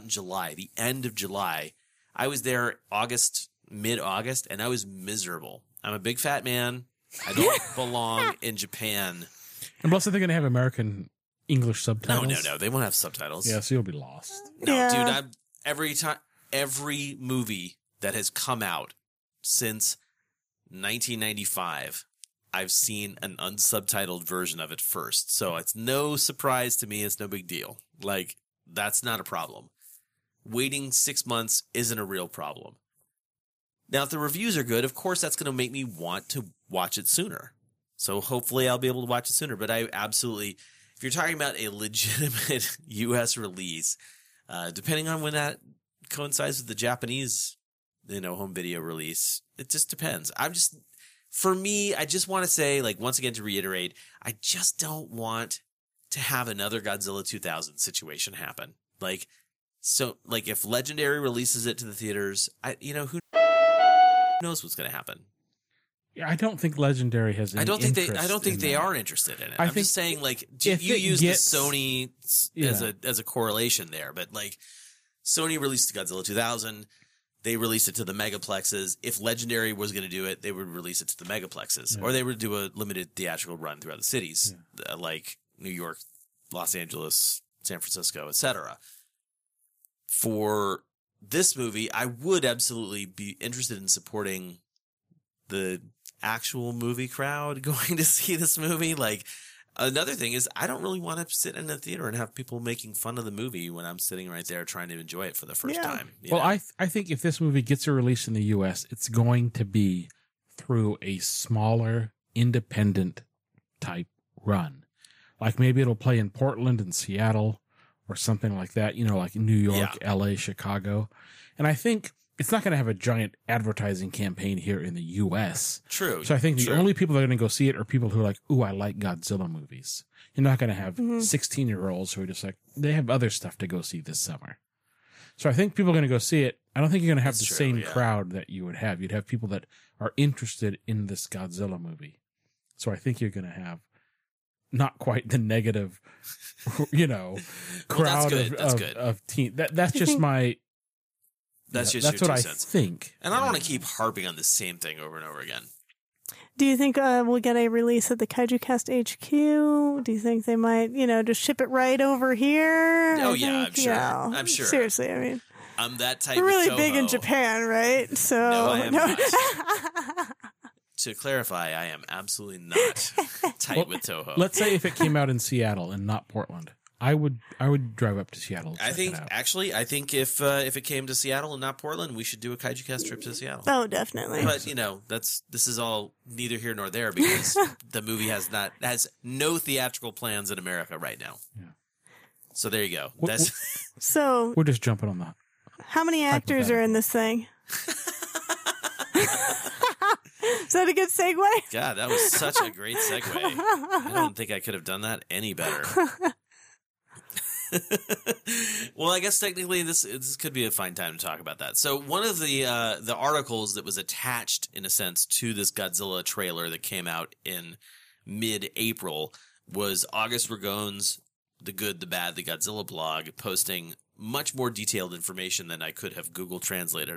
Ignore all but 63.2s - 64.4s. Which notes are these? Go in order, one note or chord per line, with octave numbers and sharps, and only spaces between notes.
E5
F#5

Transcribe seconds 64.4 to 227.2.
knows what's going to happen? Yeah, I don't think Legendary has. Any I don't think they. I don't think they that. are interested in it. I I'm think just saying, like, do you use gets- the Sony s- as a as a correlation there, but like, Sony released Godzilla 2000. They released it to the megaplexes. If Legendary was going to do it, they would release it to the megaplexes, or they would do a limited theatrical run throughout the cities, uh, like New York, Los Angeles, San Francisco, etc. For this movie, I would absolutely be interested in supporting the actual movie crowd going to see this movie. Like another thing is I don't really want to sit in the theater and have people making fun of the movie when I'm sitting right there trying to enjoy it for the first Yeah. time. you Well, know? I th- I think if this movie gets a release in the U.S., it's going to be through a smaller, independent type run. Like maybe it'll play in Portland and Seattle or something like that. You know, like New York, L.A., Chicago, and I think it's not going to have a giant advertising campaign here in the U.S. true. So I think the true. only people that are going to go see it are people who are like, "Ooh, I like Godzilla movies." You're not going to have mm-hmm. 16 year olds who are just like they have other stuff to go see this summer. So I think people are going to go see it. I don't think you're going to have That's the true, same yeah. crowd that you would have. You'd have people that are interested in this Godzilla movie. So I think you're going to have not quite the negative, you know, crowd good. of That's of, good. of teen. That that's just my. That's just that's your what two I cents. think. And I don't want to keep harping on the same thing over and over again. Do you think uh, we'll get a release at the Kaiju Cast HQ? Do you think they might, you know, just ship it right over here? Oh, I yeah, I'm sure. yeah. I'm sure. Seriously, I mean, I'm that type. we're of really big in Japan, right? So No, I am no. not. to clarify, I am absolutely not tight with Toho. Let's say if it came out in Seattle and not Portland, I would I would drive up to Seattle. and I think actually, I think if uh, if it came to Seattle and not Portland, we should do a Kaiju Cast trip to Seattle. oh, definitely. But you know, that's this is all neither here nor there because the movie has not has no theatrical plans in America right now. Yeah. So there you go. That's So, we're just jumping on that. how many actors are in this thing? Is that a good segue? God, that was such a great segue. I don't think I could have done that any better. well, I guess technically this this could be a fine time to talk about that. So one of the uh, the articles that was attached, in a sense, to this Godzilla trailer that came out in mid April was August Ragone's "The Good, the Bad, the Godzilla" blog, posting much more detailed information than I could have Google translated